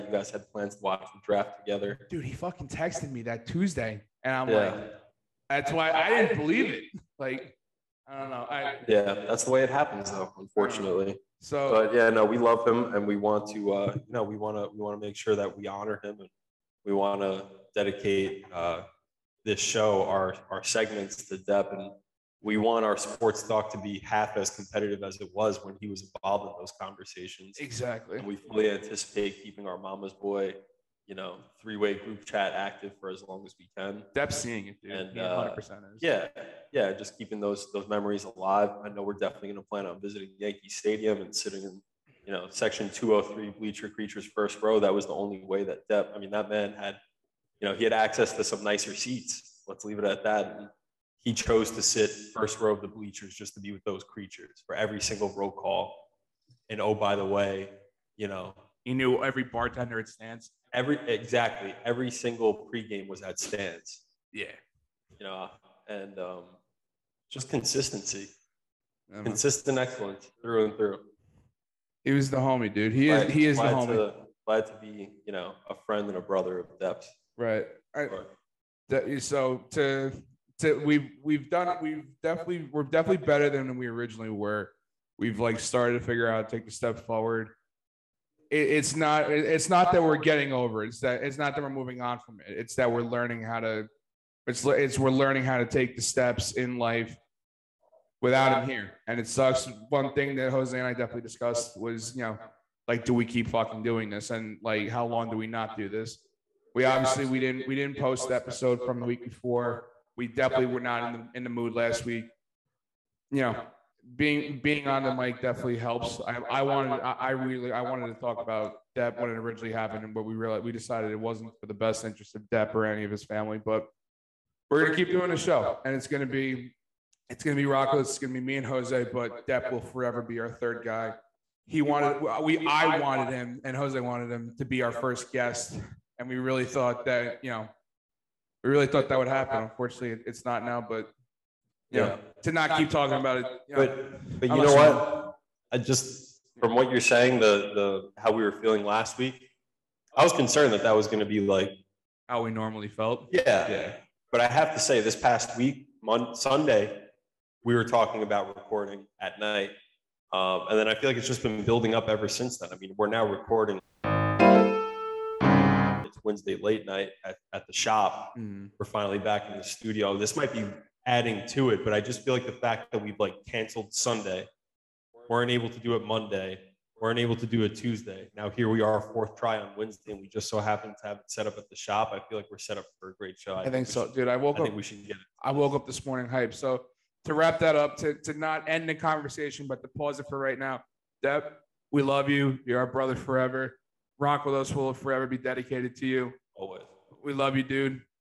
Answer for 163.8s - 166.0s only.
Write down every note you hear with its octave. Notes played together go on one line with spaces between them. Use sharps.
G#1
G3 A#3 E4 C5 F5 D#7
A4
C2 G#2 C#3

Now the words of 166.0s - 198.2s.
It's Wednesday late night at, at the shop. Mm. We're finally back in the studio. This might be adding to it, but I just feel like the fact that we've like canceled Sunday, weren't able to do it Monday, weren't able to do it Tuesday. Now here we are, fourth try on Wednesday, and we just so happen to have it set up at the shop. I feel like we're set up for a great show. I think we so, should- dude. I woke I up. think we should get it. I woke up this morning hype. So to wrap that up, to, to not end the conversation, but to pause it for right now, Dep, we love you. You're our brother forever. Rock with us We'll forever be dedicated to you. Always. We love you, dude.